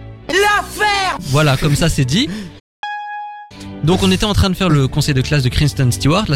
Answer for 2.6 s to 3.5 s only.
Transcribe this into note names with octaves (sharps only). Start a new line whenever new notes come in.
G#5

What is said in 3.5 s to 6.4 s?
Donc on était en train de faire le conseil de classe de Kristen Stewart, là